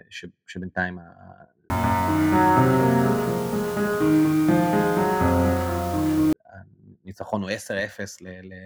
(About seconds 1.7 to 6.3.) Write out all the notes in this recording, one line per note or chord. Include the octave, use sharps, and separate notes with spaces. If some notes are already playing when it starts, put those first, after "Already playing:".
Already playing: F#2 A#2
F#2
D#3
F#3
C3
A#3
G#3
F3
G#3
G#3
D#3
D#3
F3
G#3
F#3
F2
F#3
F4
D#3
D#3